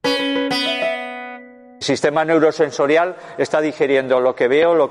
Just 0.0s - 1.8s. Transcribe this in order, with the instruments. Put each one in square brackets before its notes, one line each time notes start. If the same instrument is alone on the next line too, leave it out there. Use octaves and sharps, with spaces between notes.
[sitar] C#4 [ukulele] B4
[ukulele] B4
B4
[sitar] B3 [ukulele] B4
[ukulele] E5
E5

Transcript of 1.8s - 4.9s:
sistema neurosensorial está digiriendo lo que veo, lo